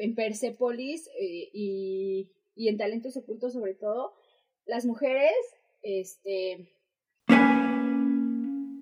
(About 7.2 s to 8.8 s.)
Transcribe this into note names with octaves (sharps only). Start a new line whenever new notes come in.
A#3 C#4 B4 G#5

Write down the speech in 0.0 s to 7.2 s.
en Persepolis eh, y, y en Talentos Ocultos sobre todo, las mujeres, este,